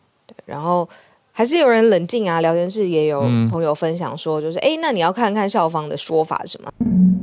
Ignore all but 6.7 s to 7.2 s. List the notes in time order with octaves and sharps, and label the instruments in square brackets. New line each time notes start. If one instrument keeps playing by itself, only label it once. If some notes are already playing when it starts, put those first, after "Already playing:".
[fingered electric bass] A#3
A3
F#3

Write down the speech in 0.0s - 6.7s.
对，然后还是有人冷静啊。聊天室也有朋友分享说，就是哎、嗯，那你要看看校方的说法是什么？